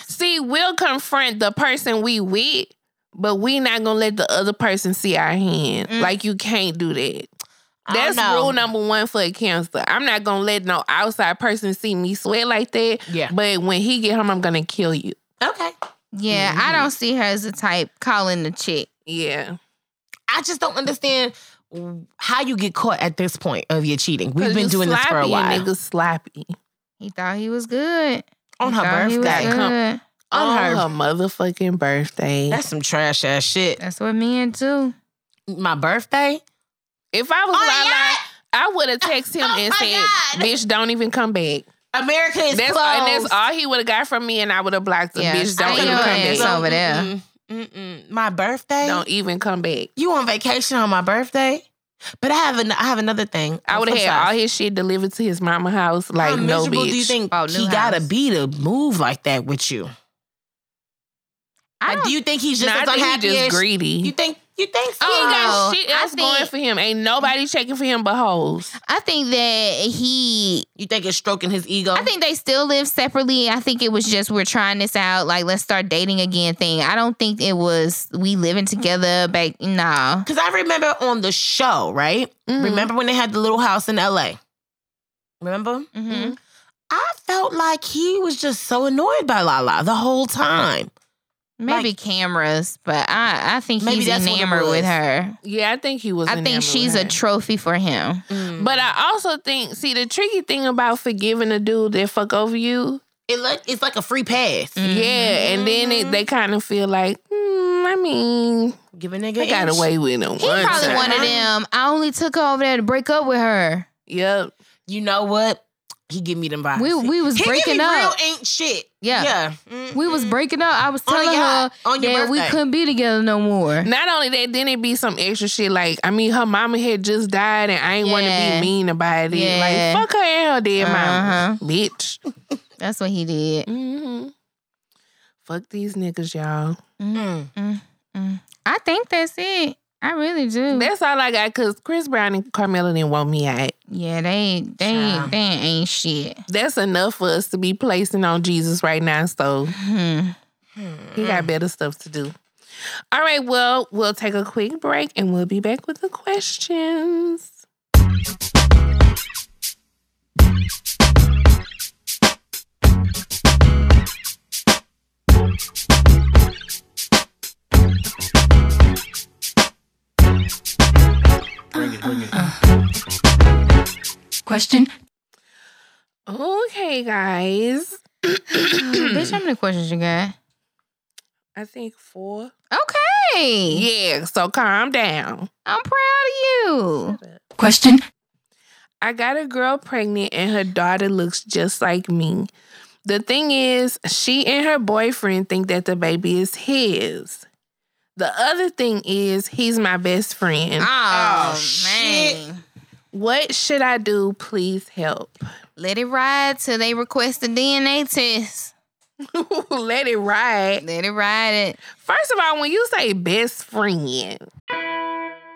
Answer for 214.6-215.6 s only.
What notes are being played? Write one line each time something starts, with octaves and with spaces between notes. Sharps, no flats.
E4 B4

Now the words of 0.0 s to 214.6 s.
See, we'll confront the person we with, but we not gonna let the other person see our hand. Mm. Like you can't do that. That's rule number one for a cancer. I'm not gonna let no outside person see me sweat like that. Yeah. But when he get home, I'm gonna kill you. Okay. Yeah, mm-hmm. I don't see her as the type calling the chick. Yeah. I just don't understand how you get caught at this point of your cheating. We've been doing this for a while. Nigga sloppy. He thought he was good. On He her birthday. good. On On her- her motherfucking birthday. That's some trash ass shit. That's what men do. My birthday? If I was Oh, Lala. I would have texted him Oh and said, God. "Bitch, don't even come back." America is That's closed. and that's all he would have got from me, and I would have blocked him. Yeah, Bitch, don't stay even come ass back. over there. Mm-mm, mm-mm. My birthday? Don't even come back. You on vacation on my birthday? But I have an, I have another thing. I would have had all his shit delivered to his mama house. Like How no bitch. do you think Oh, new he gotta be to move like that with you? I Like, don't you think he's just Nah, I as think he unhappy just as- greedy. You think you think so? he ain't got Oh, shit I else going think- for him. Ain't nobody checking for him but hoes. I think that he You think it's stroking his ego? I think they still live separately. I think it was just we're trying this out, like let's start dating again thing. I don't think it was we living together back nah. Because I remember on the show, right? Mhm. Remember when they had the little house in LA? Remember? Mm-hmm. I felt like he was just so annoyed by Lala the whole time. Maybe cameras, but I I think he's enamored with her. Yeah, I think he was. I think she's a trophy for him. But I also think, see, the tricky thing about forgiving a dude that fuck over you, it like it's like a free pass. yeah, and then it, they kind of feel like, hmm, I mean, Give a nigga I got away with him. He probably time. one of them. I only took her over there to break up with her. Yep. You know what? He give me them vibes. We we was he breaking give me up. real ain't shit. Yeah. Yeah. Mm, We was breaking up. I was On telling your- her on your that we couldn't be together no more. Not only that, then it be some extra shit. Like, I mean, her mama had just died, and I ain't want to be mean about it. Yeah. Like, fuck her and her dead Uh-huh. mama, bitch. That's what he did. hmm Fuck these niggas, y'all. mm. I think that's it. I really do. That's all I got. Cause Chris Brown and Carmelo didn't want me out. yeah, they they Child. they ain't shit. That's enough for us to be placing on Jesus right now. So Hmm. he got better stuff to do. All right, well, we'll take a quick break and we'll be back with the questions. Question. Okay, guys. Bitch, how many questions you got? I think four. Okay. Yeah, so calm down. I'm proud of you. Question. I got a girl pregnant and her daughter looks just like me. The thing is, she and her boyfriend think that the baby is his. The other thing is, he's my best friend. Oh, oh shit. man. What should I do? Please help. Let it ride till they request a DNA test. Let it ride. Let it ride it. First of all, when you say best friend,